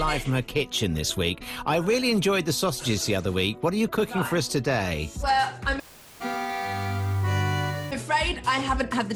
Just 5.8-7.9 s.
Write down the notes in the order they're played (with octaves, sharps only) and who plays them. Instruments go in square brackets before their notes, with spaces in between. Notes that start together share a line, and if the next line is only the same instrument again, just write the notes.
[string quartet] B3 G4 [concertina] F5 D6 F6
[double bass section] G2
[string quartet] D3 D5 [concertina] F#4 B5